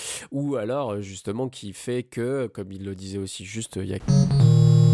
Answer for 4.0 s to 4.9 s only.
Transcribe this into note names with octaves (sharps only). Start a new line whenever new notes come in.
C#3 F#3
C#3
A#2 D#3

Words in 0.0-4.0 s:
ou alors justement qui fait que, comme il le disait aussi juste il y a